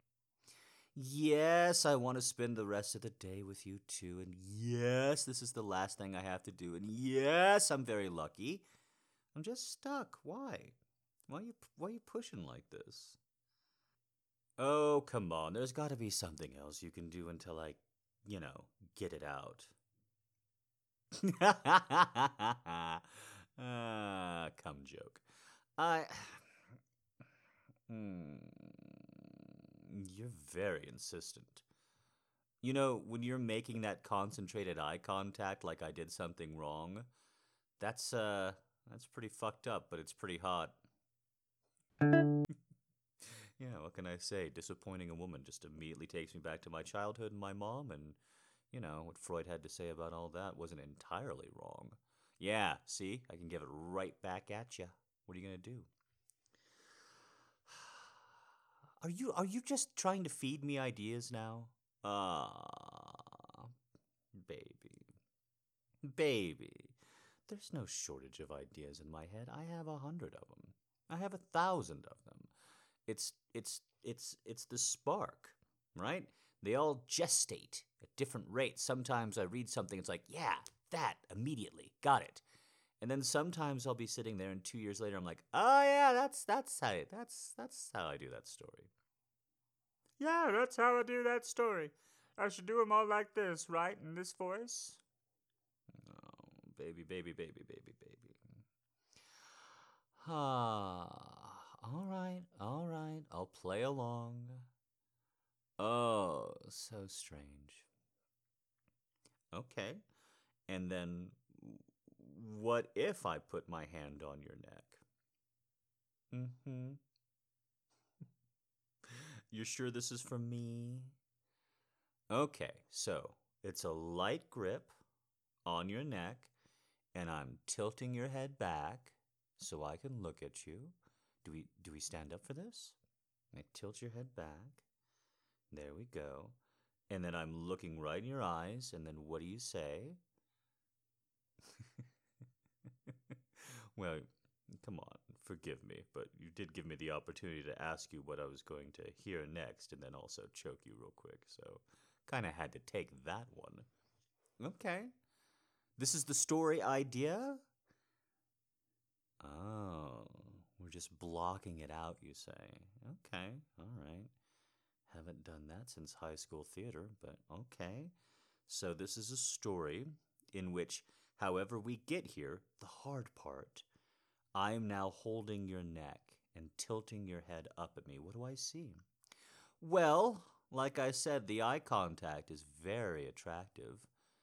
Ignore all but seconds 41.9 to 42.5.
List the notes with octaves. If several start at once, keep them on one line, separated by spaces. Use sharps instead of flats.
D3
E4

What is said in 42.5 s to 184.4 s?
yeah, what can I say? Disappointing a woman just immediately takes me back to my childhood and my mom and you know, what Freud had to say about all that wasn't entirely wrong. Yeah, see? I can give it right back at you. What are you going to do? Are you are you just trying to feed me ideas now? Ah, baby. Baby. There's no shortage of ideas in my head. I have a hundred of them. I have a thousand of them. It's it's it's it's the spark, right? They all gestate at different rates. Sometimes I read something, it's like, yeah, that immediately got it. And then sometimes I'll be sitting there, and two years later, I'm like, oh yeah, that's that's how I, that's that's how I do that story. Yeah, that's how I do that story. I should do them all like this, right? In this voice. Oh, baby, baby, baby, baby, baby. Ah, all right, all right. I'll play along. Oh, so strange. Okay. And then what if I put my hand on your neck? Mm-hmm. You're sure this is for me? Okay, so it's a light grip on your neck, and I'm tilting your head back so I can look at you. Do we do we stand up for this? I tilt your head back. There we go. And then I'm looking right in your eyes, and then what do you say? well, come on, forgive me, but you did give me the opportunity to ask you what I was going to hear next and then also choke you real quick, so kind of had to take that one. Okay. This is the story idea? Oh, we're just blocking it out, you say. Okay, all right. Haven't done that since high school theater, but okay. So this is a story in which, however we get here, the hard part, I'm now holding your neck and tilting your head up at me. What do I see? Well, like I said, the eye contact is very attractive,